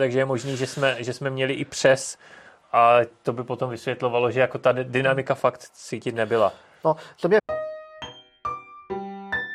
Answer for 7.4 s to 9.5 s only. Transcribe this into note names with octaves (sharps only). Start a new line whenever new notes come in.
D#5
G7
D6
G3
A6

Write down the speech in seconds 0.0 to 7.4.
takže je možný, že jsme, že jsme měli i přes a to by potom vysvětlovalo, že jako ta dynamika fakt cítit nebyla. No, co mě